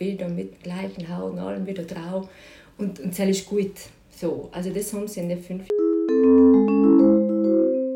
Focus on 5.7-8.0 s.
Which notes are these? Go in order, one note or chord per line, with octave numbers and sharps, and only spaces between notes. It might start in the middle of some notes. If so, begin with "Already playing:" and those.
Already playing: G#4
E4
E4
C4 A4
C4
C4
G#3
C#4
E4
G#3 C5
G#3
E4
F#4 C5
C4
C4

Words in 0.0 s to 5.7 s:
wieder mit gleichen Haaren, allem wieder drauf. Und, und das ist gut. So, also das haben sie in den fünf